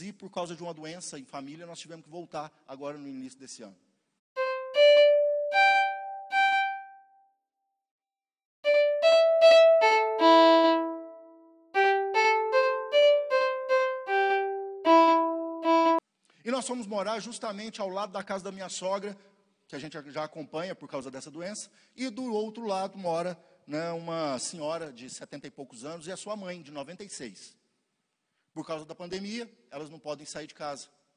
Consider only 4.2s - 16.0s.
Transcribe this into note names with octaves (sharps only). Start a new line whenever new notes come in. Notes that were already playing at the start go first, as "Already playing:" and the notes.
C5
D5
G5
G5
D5
E5
E5
A4
E4
G4
A4
C5
D5
C5
C5
G4
E4
E4